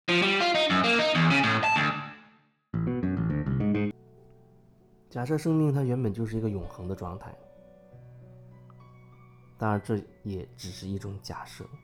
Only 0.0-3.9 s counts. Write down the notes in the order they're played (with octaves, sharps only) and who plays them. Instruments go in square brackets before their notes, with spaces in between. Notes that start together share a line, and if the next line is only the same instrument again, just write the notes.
[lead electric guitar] F3
G3
F4
D#4
F#2
A#3
D#4
E2
C#3
A2
A5
D2
[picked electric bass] A1
B2
F#2
A1
D2
C2
G#2
G#2